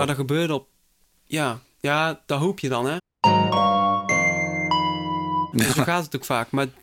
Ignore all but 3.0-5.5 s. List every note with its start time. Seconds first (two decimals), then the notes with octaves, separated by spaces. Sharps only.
3.24 G#2 D#3 F#3 A#5
3.52 G2 F5 C#6
4.09 F2 D#3 C7
4.71 B5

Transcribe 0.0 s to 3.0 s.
Maar dat gebeurde op... Ja, ja, dat hoop je dan, hè.